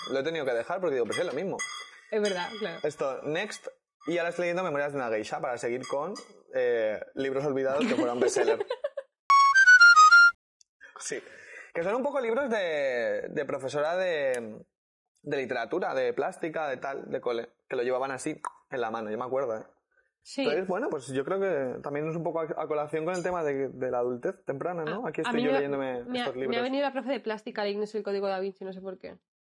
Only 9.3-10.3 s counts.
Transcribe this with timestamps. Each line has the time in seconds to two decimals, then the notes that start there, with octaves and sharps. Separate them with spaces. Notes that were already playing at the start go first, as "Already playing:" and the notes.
Already playing: C#6
9.54 G6
9.66 F#6
9.79 F6
9.95 D#6
10.11 F6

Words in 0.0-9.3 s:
Lo he tenido que dejar porque digo, pues es lo mismo. Es verdad, claro. Esto, next. Y ahora estoy leyendo Memorias de una geisha para seguir con eh, libros olvidados que fueron bestseller.